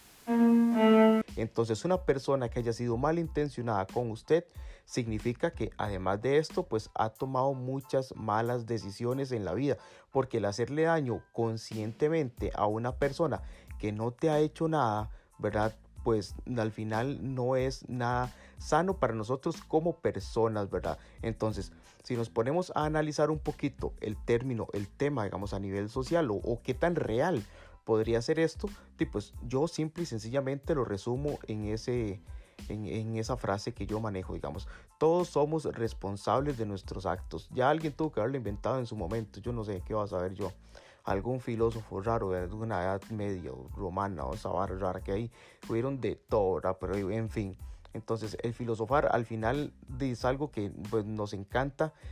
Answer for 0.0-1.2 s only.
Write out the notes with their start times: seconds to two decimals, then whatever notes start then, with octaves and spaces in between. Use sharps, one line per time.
0.27 A#3
0.74 A3